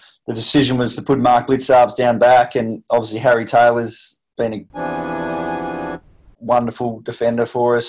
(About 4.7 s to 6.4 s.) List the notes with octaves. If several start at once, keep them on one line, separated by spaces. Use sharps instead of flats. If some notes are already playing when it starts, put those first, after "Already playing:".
E2 C3 E3 F3 D4 G#5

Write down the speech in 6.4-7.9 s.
wonderful defender for us.